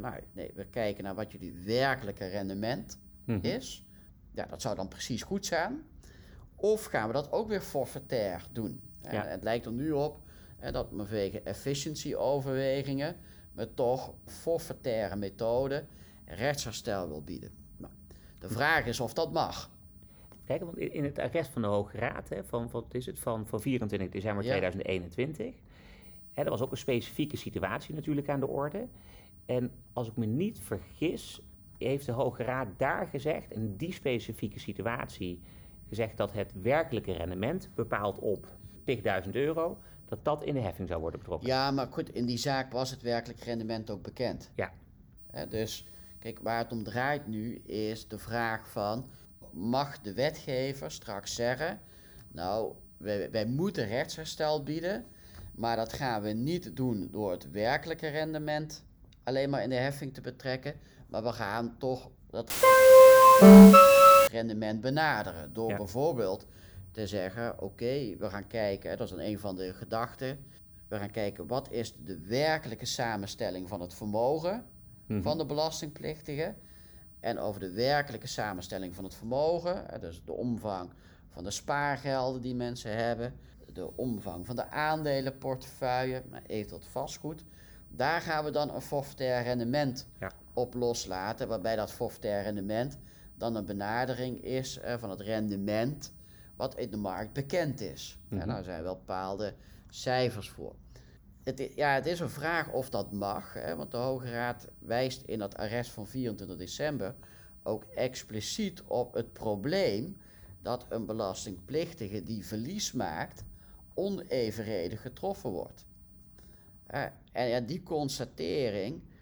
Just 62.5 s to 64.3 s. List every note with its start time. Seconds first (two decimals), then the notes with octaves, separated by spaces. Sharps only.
62.63 C5
63.41 G3 A3
63.73 C#5 E6